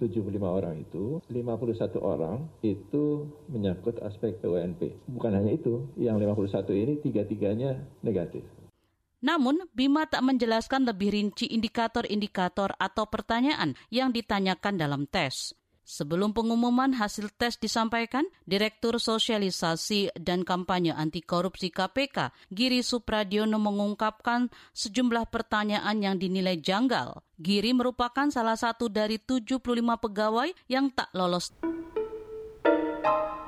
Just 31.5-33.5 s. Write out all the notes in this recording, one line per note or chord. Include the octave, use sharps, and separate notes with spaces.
E4
A4
D#4 E4 A#4 B4 D5 E5
D#5 G#5 A5 C6 D#6 E6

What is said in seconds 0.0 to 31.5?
75 orang itu, 51 orang itu menyangkut aspek PUNP. Bukan hanya itu, yang 51 ini tiga-tiganya negatif. Namun, Bima tak menjelaskan lebih rinci indikator-indikator atau pertanyaan yang ditanyakan dalam tes. Sebelum pengumuman hasil tes disampaikan, Direktur Sosialisasi dan Kampanye Anti Korupsi KPK, Giri Supradiono mengungkapkan sejumlah pertanyaan yang dinilai janggal. Giri merupakan salah satu dari 75 pegawai yang tak lolos